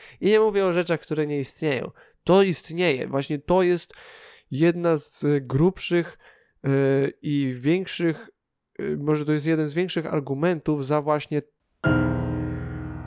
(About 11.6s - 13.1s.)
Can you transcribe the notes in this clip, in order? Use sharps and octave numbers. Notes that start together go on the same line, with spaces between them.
B1 E2 D#3 E4 C5 F6